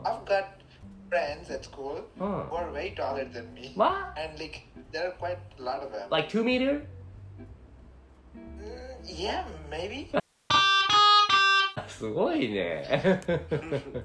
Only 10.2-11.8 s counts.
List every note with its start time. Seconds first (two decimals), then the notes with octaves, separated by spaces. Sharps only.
10.51 G4
10.90 G#4
11.30 G4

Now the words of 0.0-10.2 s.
I've got friends at school Hmm. who are way taller than me. What? And like, there are quite a lot of them. Like 2 meter? Mm, yeah, maybe.